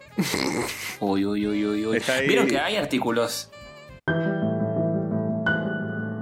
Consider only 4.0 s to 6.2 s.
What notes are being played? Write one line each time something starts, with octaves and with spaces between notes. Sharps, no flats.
E3 G6
G3
A2
A2
E3
G3
A2
A2
E3 F#6
G3
A2
A2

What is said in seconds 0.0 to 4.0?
Uy, uy, uy, uy, uy. Ahí. Vieron que hay artículos.